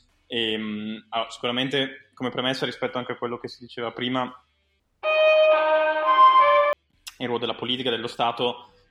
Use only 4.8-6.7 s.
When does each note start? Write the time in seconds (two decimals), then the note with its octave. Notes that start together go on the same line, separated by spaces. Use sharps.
5.04 D#5
5.52 D#4
6.04 C6
6.41 D5